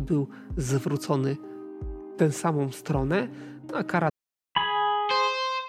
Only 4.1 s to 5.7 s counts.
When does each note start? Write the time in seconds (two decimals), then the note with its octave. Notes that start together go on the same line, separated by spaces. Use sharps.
4.56 G#4 G#5 B5
5.10 C5